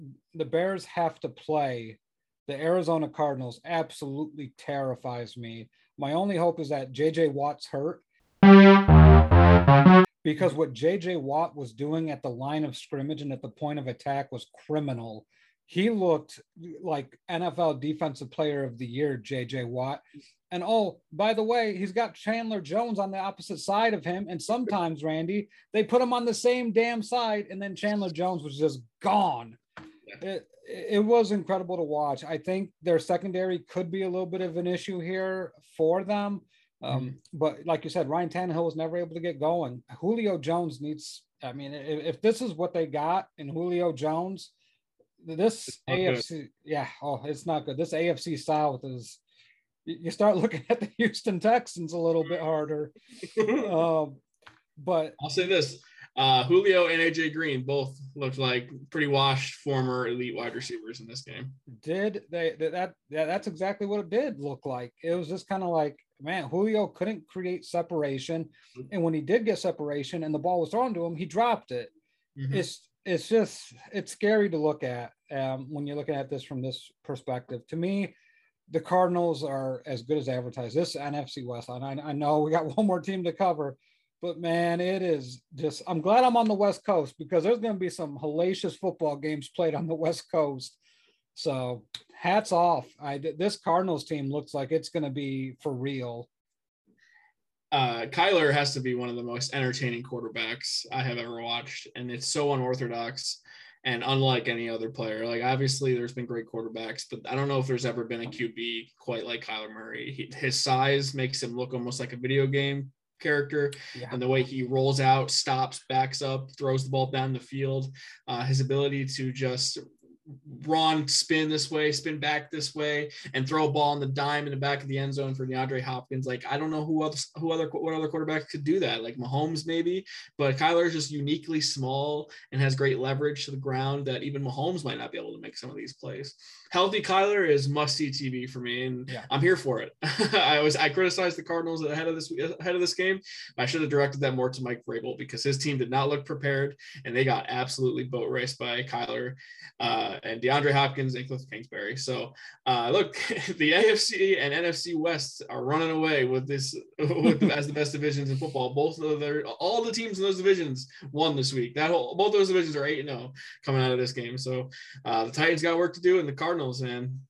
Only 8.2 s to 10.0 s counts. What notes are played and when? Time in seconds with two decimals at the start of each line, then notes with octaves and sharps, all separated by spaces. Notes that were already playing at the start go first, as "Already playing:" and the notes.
8.43 G3
8.88 D#2
9.31 F2
9.68 C#3
9.86 F#3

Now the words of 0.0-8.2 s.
the Bears have to play the Arizona Cardinals absolutely terrifies me. My only hope is that JJ Watt's hurt